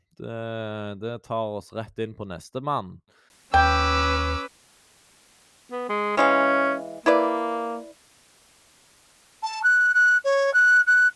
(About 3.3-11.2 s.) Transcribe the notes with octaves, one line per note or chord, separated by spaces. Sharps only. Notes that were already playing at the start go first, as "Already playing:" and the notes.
D#2 C#4 B4 G5 D6 E6
B3
G#3
E3 G#3 C#4 F5
A#3 E4 B4 D5
A5
F#6
F#6
C#5
F#6
F#6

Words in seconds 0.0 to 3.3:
det. Det tar oss rett inn på neste mann.